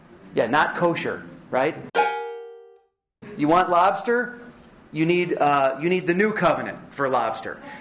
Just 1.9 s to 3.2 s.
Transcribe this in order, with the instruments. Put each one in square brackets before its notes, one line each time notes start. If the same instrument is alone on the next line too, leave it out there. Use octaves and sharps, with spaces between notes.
[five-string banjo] G4 A#4 F#5 G#5